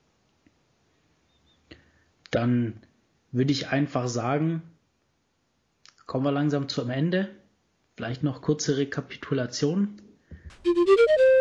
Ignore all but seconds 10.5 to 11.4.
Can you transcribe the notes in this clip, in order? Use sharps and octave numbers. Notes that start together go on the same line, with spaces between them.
F4
F4
G4
A#4
D#5
C5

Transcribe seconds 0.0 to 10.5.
Dann würde ich einfach sagen, kommen wir langsam zum Ende. Vielleicht noch kurze Rekapitulation,